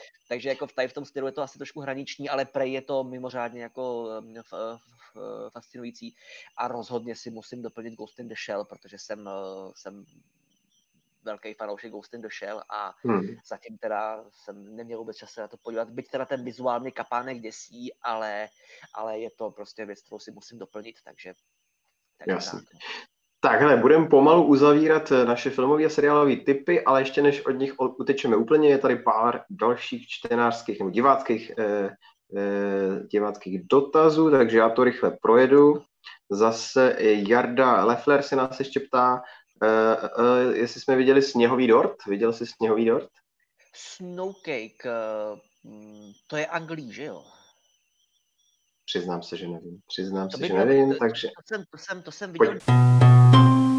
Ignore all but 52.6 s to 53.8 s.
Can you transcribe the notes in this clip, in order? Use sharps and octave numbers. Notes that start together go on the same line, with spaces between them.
B2
B2
C4 C6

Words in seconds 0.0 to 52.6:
Takže jako v, tady v tom stylu je to asi trošku hraniční, ale prej je to mimořádně jako fascinující a rozhodně si musím doplnit Ghost in the Shell, protože jsem, eh, jsem velký fanoušek Ghost in the Shell a hmm. zatím teda jsem neměl vůbec čas se na to podívat. Byť teda ten vizuální kapánek děsí, ale, ale je to prostě věc, kterou si musím doplnit, takže, takže Jasně. Tak. Takhle, budeme pomalu uzavírat eh, naše filmové a seriálové typy, ale ještě než od nich utečeme úplně, je tady pár dalších čtenářských nebo diváckých, eh, eh, diváckých dotazů, takže já to rychle projedu. Zase Jarda Leffler se nás ještě ptá, uh, uh, jestli jsme viděli Sněhový dort. Viděl jsi Sněhový dort? Snowcake, uh, to je Anglí, že jo? Přiznám se, že nevím. Přiznám to se, že nevím, to, takže... To jsem, to jsem, to jsem viděl Pojď.